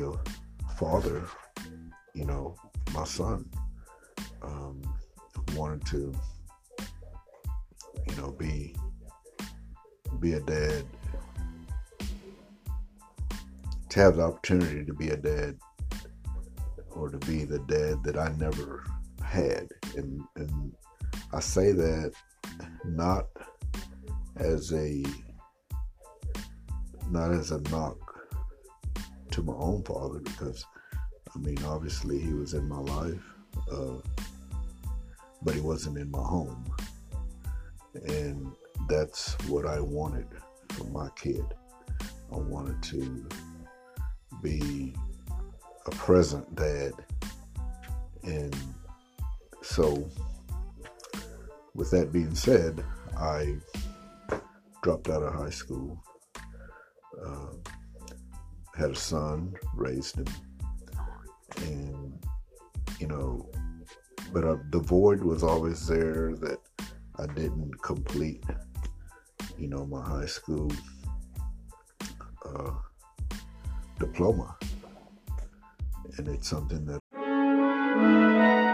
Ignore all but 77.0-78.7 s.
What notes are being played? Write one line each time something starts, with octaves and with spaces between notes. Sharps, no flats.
C#4 A4
C#4 D4 B4
A3 D#4 B4 E5
F#5 A#5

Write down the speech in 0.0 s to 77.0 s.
a father. You know, my son um, wanted to, you know, be be a dad to have the opportunity to be a dad or to be the dad that I never had. And, and I say that not as a not as a knock to my own father because I mean obviously he was in my life uh, but he wasn't in my home. And that's what I wanted for my kid. I wanted to be a present dad. And so, with that being said, I dropped out of high school, uh, had a son, raised him, and you know, but uh, the void was always there that I didn't complete, you know, my high school uh, diploma. And it's something that